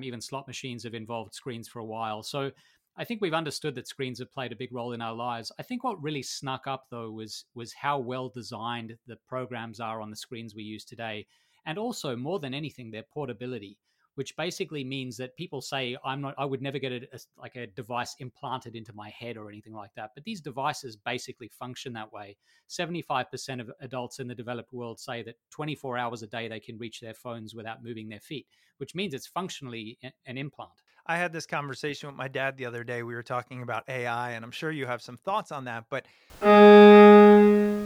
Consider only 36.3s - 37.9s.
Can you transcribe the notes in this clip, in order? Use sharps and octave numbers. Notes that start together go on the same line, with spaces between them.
G#3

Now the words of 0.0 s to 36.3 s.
Even slot machines have involved screens for a while. So I think we've understood that screens have played a big role in our lives. I think what really snuck up though was was how well designed the programs are on the screens we use today, and also more than anything, their portability which basically means that people say I'm not I would never get a, a, like a device implanted into my head or anything like that. But these devices basically function that way. 75% of adults in the developed world say that 24 hours a day they can reach their phones without moving their feet which means it's functionally an implant. I had this conversation with my dad the other day. We were talking about AI and I'm sure you have some thoughts on that but